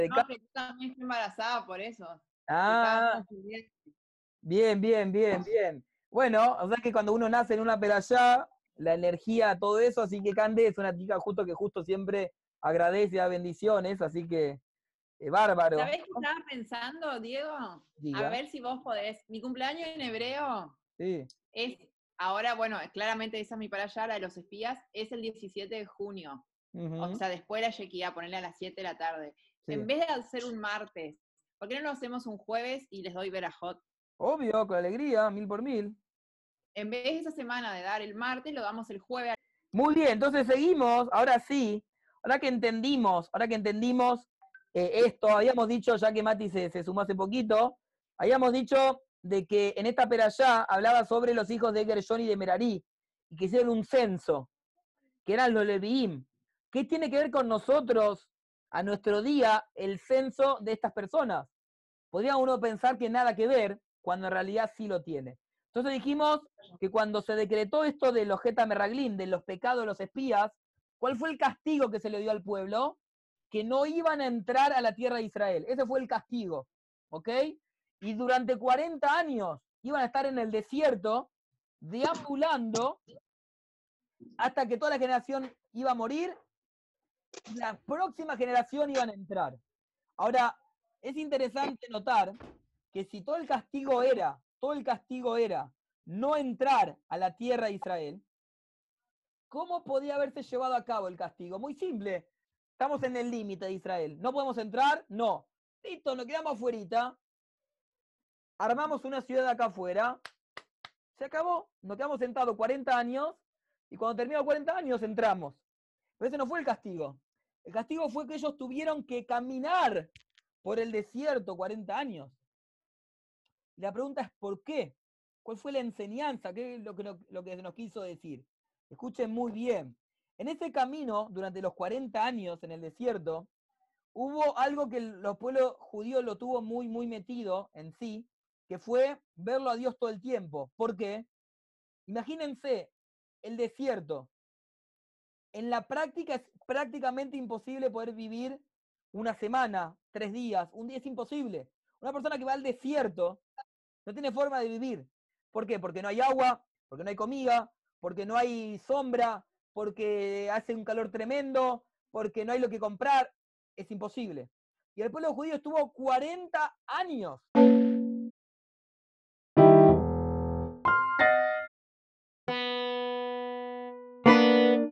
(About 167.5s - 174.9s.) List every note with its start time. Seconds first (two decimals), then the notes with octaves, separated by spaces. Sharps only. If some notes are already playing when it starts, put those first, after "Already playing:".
167.55 A#3 C#4 B4 C#5 A5
169.57 D#3 G3 E4 G4
169.88 E1
170.85 C6 F6
171.19 D#5 F#5 A6 A#6 C7
172.48 B3
174.26 A#3 B3 D4 B4